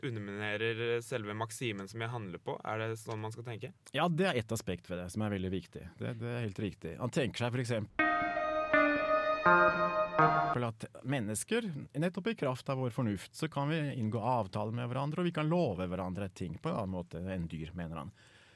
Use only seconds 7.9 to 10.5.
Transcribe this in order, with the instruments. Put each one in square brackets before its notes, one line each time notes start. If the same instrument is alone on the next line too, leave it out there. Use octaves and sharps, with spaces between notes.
[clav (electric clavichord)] D#4 [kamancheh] F5
[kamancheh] D#5
[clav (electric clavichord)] D4 [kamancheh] D#5
[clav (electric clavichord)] F3
[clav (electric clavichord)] D#3 [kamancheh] F5